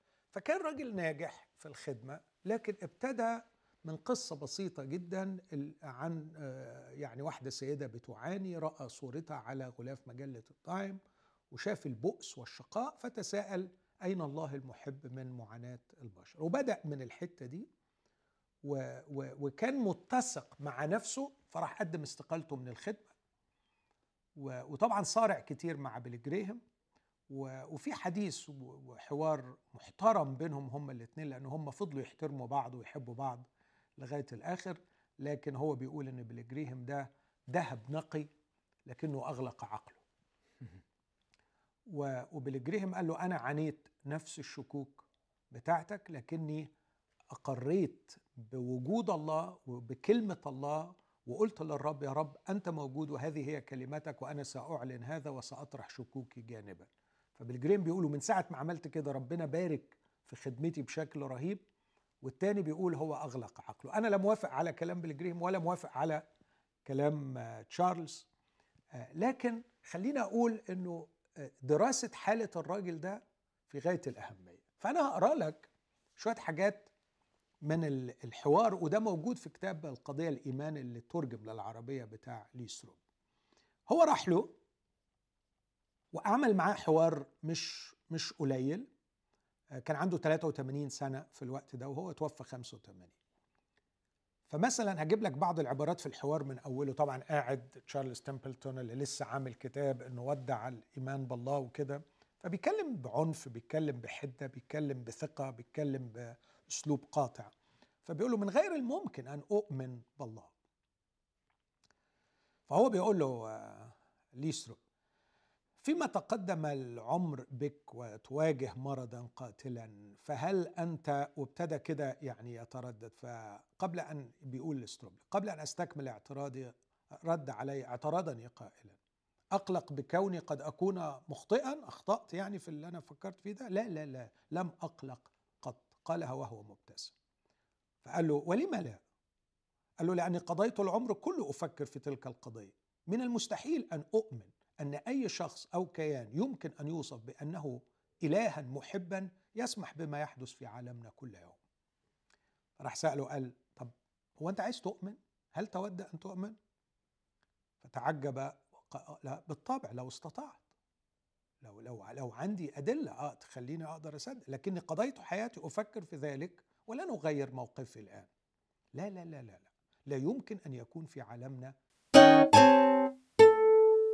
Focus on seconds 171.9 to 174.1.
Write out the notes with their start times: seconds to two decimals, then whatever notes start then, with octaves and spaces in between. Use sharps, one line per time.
172.14 D#3 C#4 C#5 D#5 F#5 G5
172.53 C4 G4 C#5 G#5 A5
173.39 A4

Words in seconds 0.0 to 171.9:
فكان راجل ناجح في الخدمة لكن ابتدى من قصة بسيطة جدا عن آه، يعني واحدة سيدة بتعاني رأى صورتها على غلاف مجلة التايم وشاف البؤس والشقاء فتساءل أين الله المحب من معاناة البشر؟ وبدأ من الحتة دي و و وكان متسق مع نفسه فراح قدم استقالته من الخدمة. و وطبعا صارع كتير مع بيل جريهم. و- وفي حديث وحوار محترم بينهم هما الاثنين لأن هم فضلوا يحترموا بعض ويحبوا بعض لغاية الآخر لكن هو بيقول إن بلجريهم ده ذهب نقي لكنه أغلق عقله. وبلجريهم قال له أنا عانيت نفس الشكوك بتاعتك لكني أقريت بوجود الله وبكلمة الله وقلت للرب يا رب أنت موجود وهذه هي كلمتك وأنا سأعلن هذا وسأطرح شكوكي جانبا. فبالجريم بيقولوا من ساعة ما عملت كده ربنا بارك في خدمتي بشكل رهيب. والتاني بيقول هو أغلق عقله. أنا لا موافق على كلام بالجريم ولا موافق على كلام آه، تشارلز. آه، لكن خلينا أقول إنه آه، دراسة حالة الراجل ده في غاية الأهمية. فأنا هقرأ لك شوية حاجات من ال- الحوار وده موجود في كتاب القضية الإيمان اللي ترجم للعربية بتاع ليستروب هو راح له وعمل معاه حوار مش مش قليل. آه، كان عنده 83 سنة في الوقت ده وهو توفى 85 فمثلا هجيب لك بعض العبارات في الحوار من أوله. طبعا قاعد تشارلز تمبلتون اللي لسه عامل كتاب إنه ودع الإيمان بالله وكده. فبيتكلم بعنف بيتكلم بحدة بيتكلم بثقة بيتكلم بأسلوب قاطع. فبيقول له من غير الممكن أن أؤمن بالله. فهو بيقول له آه، ليسترو فيما تقدم العمر بك وتواجه مرضا قاتلا فهل أنت وابتدى كده يعني يتردد؟ فقبل أن بيقول لستروبل قبل أن أستكمل اعتراضي رد علي اعترضني قائلا. أقلق بكوني قد أكون مخطئا أخطأت يعني في اللي أنا فكرت فيه ده؟ لا لا لا لم أقلق قط. قالها وهو مبتسم. فقال له ولم لا؟ قال له لأني قضيت العمر كله أفكر في تلك القضية. من المستحيل أن أؤمن أن أي شخص أو كيان يمكن أن يوصف بأنه إلها محبا يسمح بما يحدث في عالمنا كل يوم. راح سأله قال طب هو أنت عايز تؤمن؟ هل تود أن تؤمن؟ فتعجب لا بالطبع لو استطعت. لو لو لو عندي أدلة آه تخليني أقدر اصدق لكني قضيت حياتي أفكر في ذلك ولن أغير موقفي الآن. لا لا لا لا لا. لا يمكن أن يكون في عالمنا